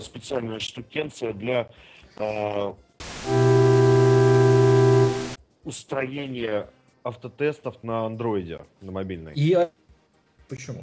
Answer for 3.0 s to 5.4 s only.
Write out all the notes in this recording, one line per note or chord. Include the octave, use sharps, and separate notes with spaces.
B2 E4 G4